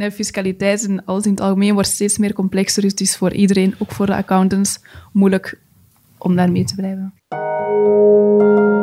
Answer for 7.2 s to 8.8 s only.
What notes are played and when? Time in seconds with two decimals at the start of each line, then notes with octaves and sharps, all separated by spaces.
7.32 D#3 F#5
7.59 G#2
7.85 G#2
8.12 G#3
8.40 D#3 F5
8.57 F5
8.66 F#3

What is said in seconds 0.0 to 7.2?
Hè. Fiscaliteit en alles in het algemeen wordt steeds meer complexer. Dus het is voor iedereen, ook voor de accountants, moeilijk om daarmee te blijven.